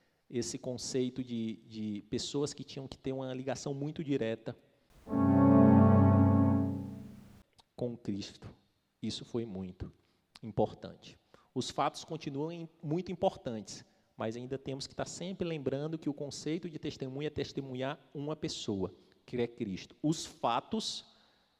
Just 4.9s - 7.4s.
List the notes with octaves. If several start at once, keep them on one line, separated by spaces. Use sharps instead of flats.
G2 C3 A3 C#4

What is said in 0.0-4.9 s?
esse conceito de, de pessoas que tinham que ter uma ligação muito direta